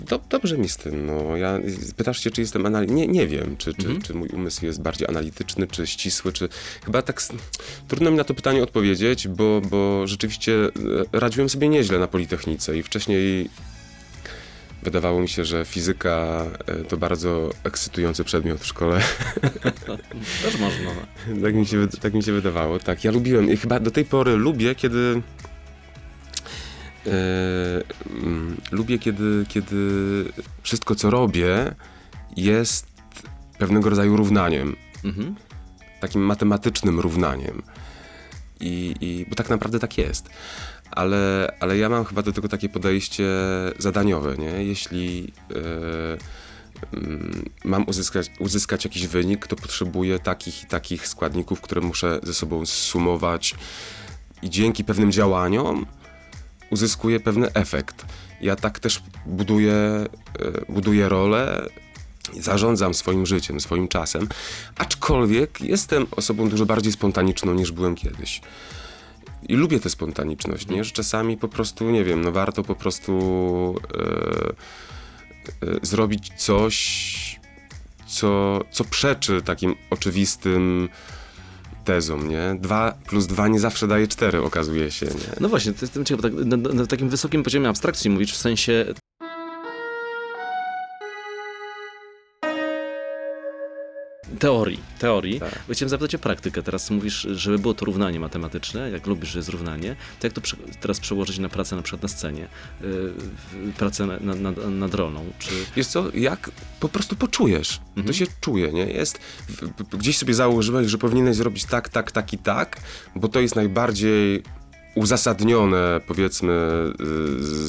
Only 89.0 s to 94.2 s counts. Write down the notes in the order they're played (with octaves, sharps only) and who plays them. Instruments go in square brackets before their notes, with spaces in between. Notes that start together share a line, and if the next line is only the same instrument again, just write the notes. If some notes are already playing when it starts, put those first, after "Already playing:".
[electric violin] E4
A#4
F#5
[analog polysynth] G#4 F#6 B6
[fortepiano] D#4 [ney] C#5